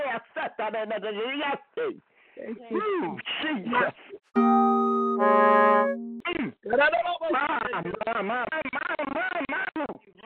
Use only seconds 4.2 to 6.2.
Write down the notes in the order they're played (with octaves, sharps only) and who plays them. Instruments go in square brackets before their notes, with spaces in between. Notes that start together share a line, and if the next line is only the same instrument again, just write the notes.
[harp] A#3 G4 [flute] D#6
[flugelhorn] G#3 [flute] C#5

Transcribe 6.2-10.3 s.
Jesus!